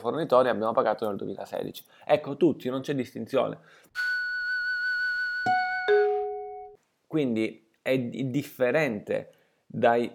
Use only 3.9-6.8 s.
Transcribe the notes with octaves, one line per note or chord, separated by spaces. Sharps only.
F#6
F#5
G#4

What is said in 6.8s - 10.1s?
Quindi è differente dai